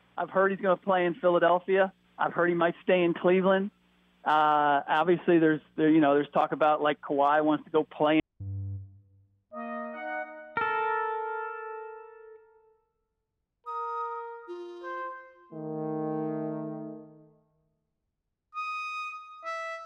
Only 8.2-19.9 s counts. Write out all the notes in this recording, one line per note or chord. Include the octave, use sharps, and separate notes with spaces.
G2
A#3 D#5
D#4 F#5
A4 A#4
A#4 D#6
F4
C5
D#3 A3
D#6
E5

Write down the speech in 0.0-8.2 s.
I've heard he's going to play in Philadelphia. I've heard he might stay in Cleveland. Uh, obviously, there's there, you know there's talk about like Kawhi wants to go play